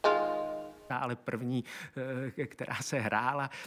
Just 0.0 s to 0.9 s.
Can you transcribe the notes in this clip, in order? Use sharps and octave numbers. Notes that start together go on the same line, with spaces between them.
D#3 G#3 F4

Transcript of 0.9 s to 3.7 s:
ale první, eh, která se hrála